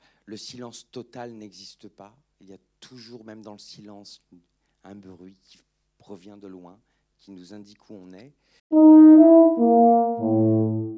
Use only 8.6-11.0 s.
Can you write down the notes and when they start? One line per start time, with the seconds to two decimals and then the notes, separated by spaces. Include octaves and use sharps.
8.73 D#4
9.17 E4
9.59 A#3
10.20 A2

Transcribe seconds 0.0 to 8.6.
Le silence total n'existe pas. Il y a toujours, même dans le silence, un bruit qui provient de loin, qui nous indique où on est.